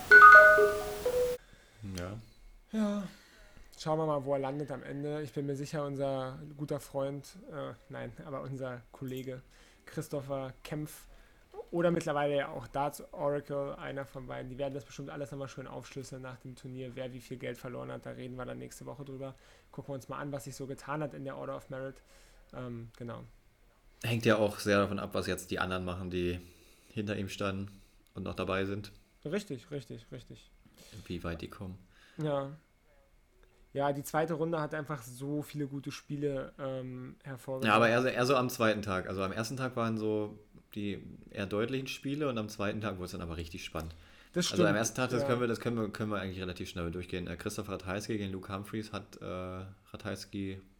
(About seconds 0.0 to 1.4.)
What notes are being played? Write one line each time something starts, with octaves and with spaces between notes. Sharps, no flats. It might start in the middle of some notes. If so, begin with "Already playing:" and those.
Already playing: F#5
G#4 F#6
D#6
D#5 F#6
G#4
F#5
B4